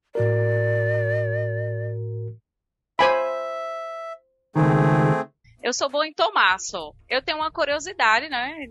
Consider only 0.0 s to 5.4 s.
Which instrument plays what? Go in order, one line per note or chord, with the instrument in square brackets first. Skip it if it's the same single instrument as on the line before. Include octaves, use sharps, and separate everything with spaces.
[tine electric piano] A2 F#4 A#4 [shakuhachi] D5
[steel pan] C5 G#5 B5 [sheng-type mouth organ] E5
[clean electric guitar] C#2 D#3 [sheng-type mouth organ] A3 C4 G#4